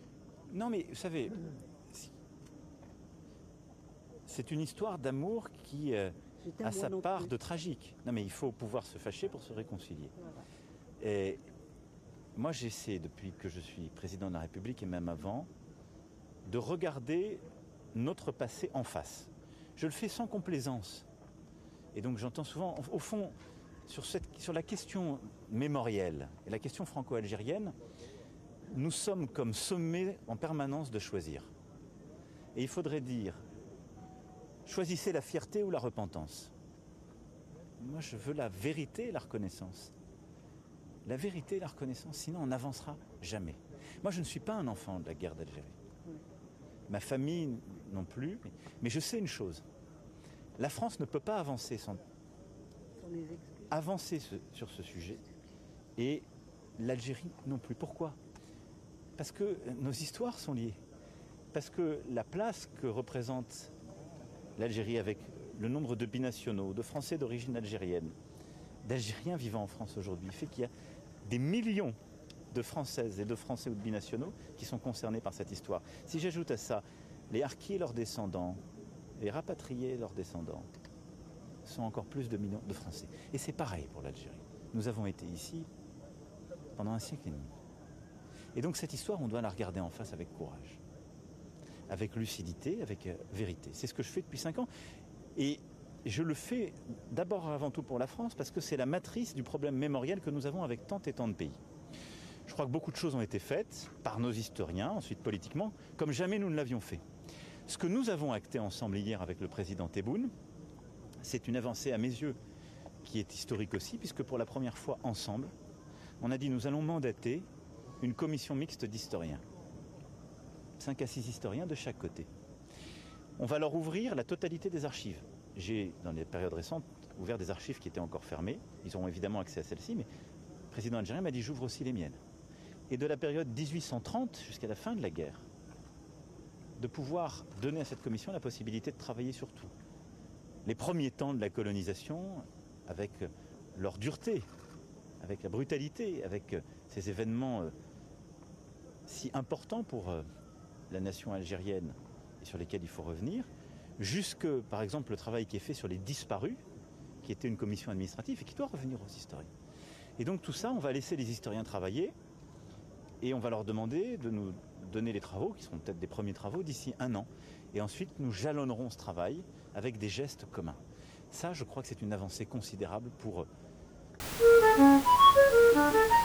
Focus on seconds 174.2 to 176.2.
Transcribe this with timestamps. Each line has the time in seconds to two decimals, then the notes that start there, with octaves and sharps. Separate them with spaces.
174.40 A#4
174.61 A4
174.77 C#4
175.05 B5
175.18 C#6
175.35 C#5
175.51 A#4
175.74 D4
175.92 A4
176.10 A#5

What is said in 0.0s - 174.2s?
Non mais vous savez, c'est une histoire d'amour qui euh, a sa part plus. de tragique. Non mais il faut pouvoir se fâcher pour se réconcilier. Et moi j'essaie depuis que je suis président de la République et même avant de regarder notre passé en face. Je le fais sans complaisance. Et donc j'entends souvent, au fond, sur, la question mémorielle et la question franco-algérienne, nous sommes comme sommés en permanence de choisir. Et il faudrait dire, choisissez la fierté ou la repentance. Moi, je veux la vérité et la reconnaissance. La vérité et la reconnaissance, sinon on n'avancera jamais. Moi, je ne suis pas un enfant de la guerre d'Algérie. Ma famille non plus. mais- je sais une chose. La France ne peut pas avancer sans avancer ce- sur ce sujet et l'Algérie non plus. Pourquoi? Parce que nos histoires sont liées. Parce que la place que représente l'Algérie avec le nombre de binationaux, de Français d'origine algérienne, d'Algériens vivant en France aujourd'hui, fait qu'il y a des millions de Françaises et de Français ou de binationaux qui sont concernés par cette histoire. Si j'ajoute à ça les harkis et leurs descendants, les rapatriés et leurs descendants, sont encore plus de millions de Français. Et c'est pareil pour l'Algérie. Nous avons été ici pendant un siècle et demi. Et donc cette histoire, on doit la regarder en face avec courage, avec lucidité, avec euh, vérité. C'est ce que je fais depuis cinq ans. Et je le fais d'abord avant tout pour la France, parce que c'est la matrice du problème mémoriel que nous avons avec tant et tant de pays. Je crois que beaucoup de choses ont été faites par nos historiens, ensuite politiquement, comme jamais nous ne l'avions fait. Ce que nous avons acté ensemble hier avec le président Tebboune, c'est une avancée à mes yeux qui est historique aussi, puisque pour la première fois ensemble, on a dit nous allons mandater une commission mixte d'historiens. Cinq à six historiens de chaque côté. On va leur ouvrir la totalité des archives. J'ai, dans les périodes récentes, ouvert des archives qui étaient encore fermées. Ils auront évidemment accès à celles-ci, mais le président algérien m'a dit j'ouvre aussi les miennes. Et de la période 1830 jusqu'à la fin de la guerre, de pouvoir donner à cette commission la possibilité de travailler sur tout. Les premiers temps de la colonisation, avec leur dureté, avec la brutalité, avec ces événements euh, si importants pour euh, la nation algérienne et sur lesquels il faut revenir, jusque, par exemple, le travail qui est fait sur les disparus, qui était une commission administrative et qui doit revenir aux historiens. Et donc tout ça, on va laisser les historiens travailler et on va leur demander de nous donner les travaux, qui seront peut-être des premiers travaux, d'ici un an. Et ensuite, nous jalonnerons ce travail avec des gestes communs. Ça, je crois que c'est une avancée considérable pour